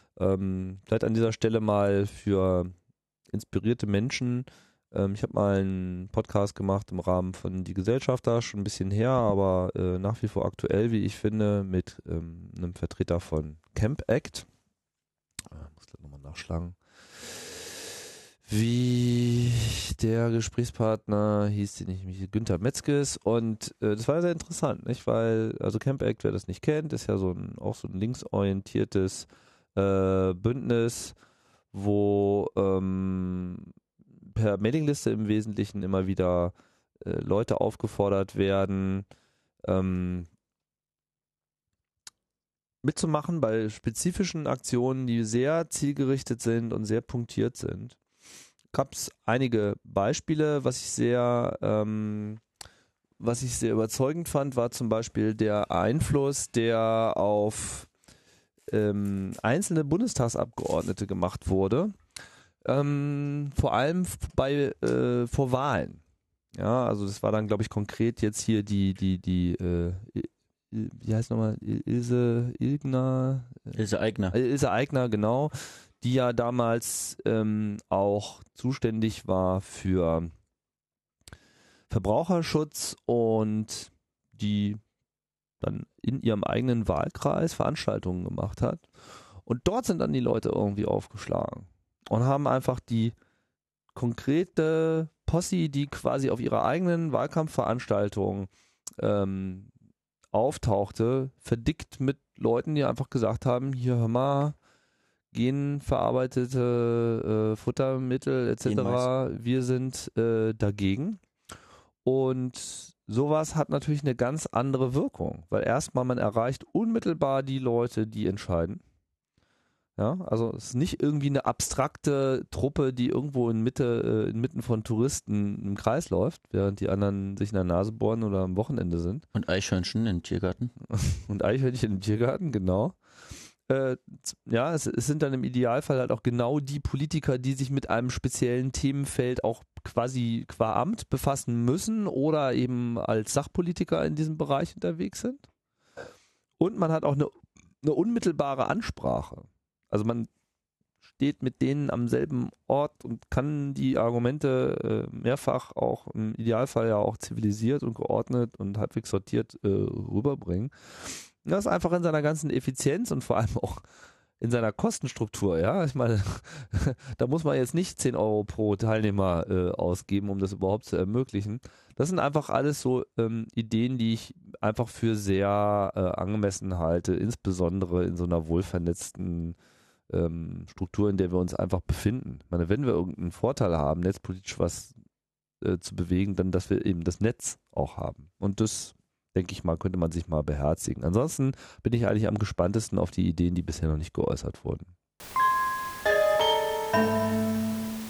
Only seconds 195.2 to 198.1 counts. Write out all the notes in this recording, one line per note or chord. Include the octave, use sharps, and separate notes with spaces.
C6 G#6
G#4 D5 D#5 A6
A4 A#5 G7
G#2 A3 D4 E5 B5